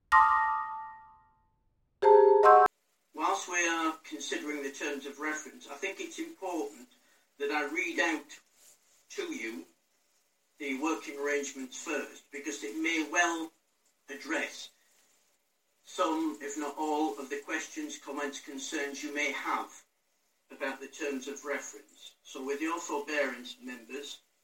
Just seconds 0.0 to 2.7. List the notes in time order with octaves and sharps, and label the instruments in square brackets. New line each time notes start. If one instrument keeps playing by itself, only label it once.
[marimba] A5 C6 D6 D#6 F6 A#6
G4 G#4 C5 A5 A#5
D#5 F#5 C6 C#6 E6 G6